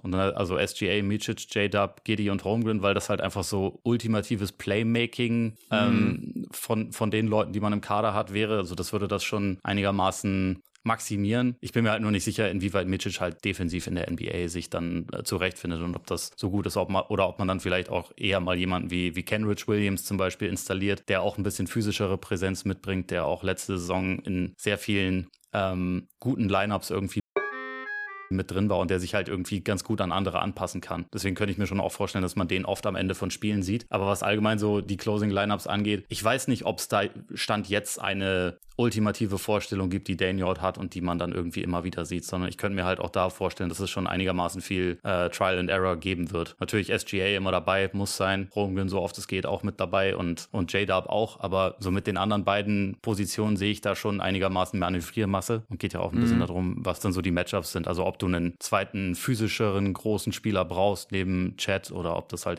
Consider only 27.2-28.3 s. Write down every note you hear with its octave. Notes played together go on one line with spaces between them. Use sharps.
G#4 G#5
C4
G#5
G4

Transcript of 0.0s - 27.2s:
Und dann also SGA, Micic, J-Dub, Giddy und Holmgren, weil das halt einfach so ultimatives Playmaking ähm, mhm. von, von den Leuten, die man im Kader hat, wäre. Also das würde das schon einigermaßen maximieren. Ich bin mir halt nur nicht sicher, inwieweit Mitchell halt defensiv in der NBA sich dann äh, zurechtfindet und ob das so gut ist, ob man, oder ob man dann vielleicht auch eher mal jemanden wie, wie Kenrich Williams zum Beispiel installiert, der auch ein bisschen physischere Präsenz mitbringt, der auch letzte Saison in sehr vielen ähm, guten Lineups irgendwie